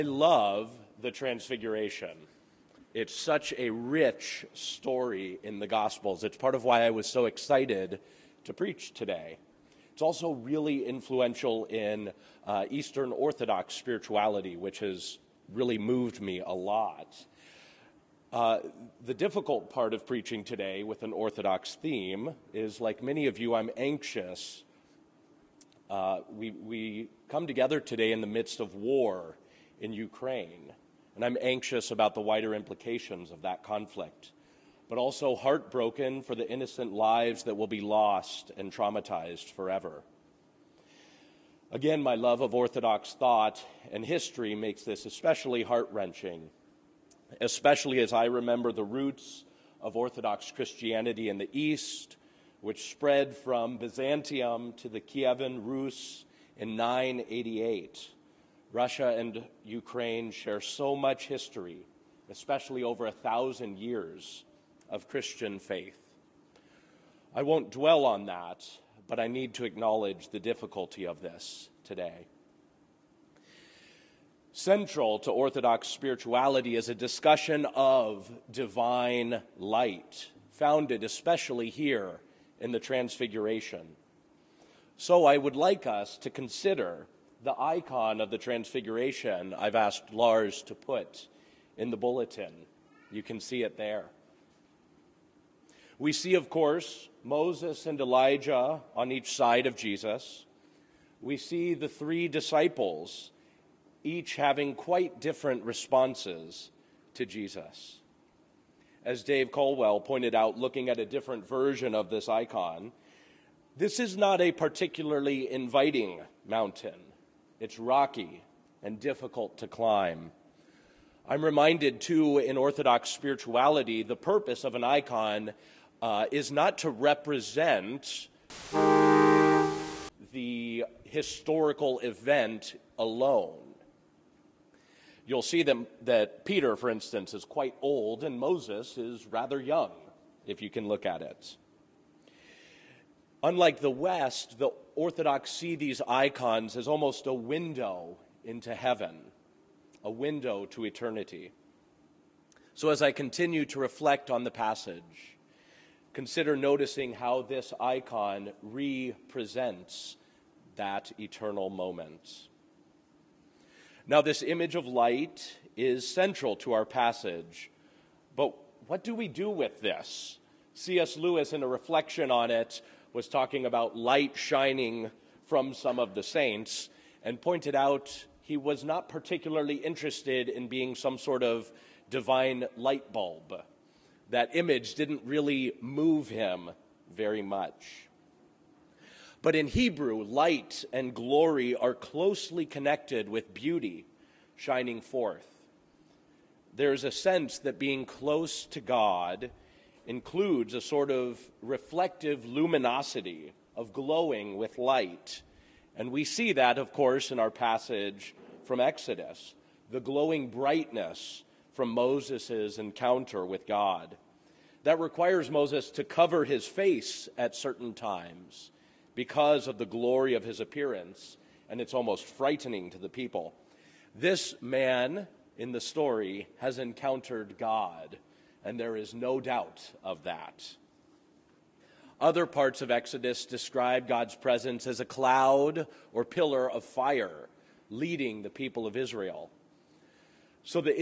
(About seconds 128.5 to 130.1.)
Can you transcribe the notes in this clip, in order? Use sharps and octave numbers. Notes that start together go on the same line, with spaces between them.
D#3 G#3 G4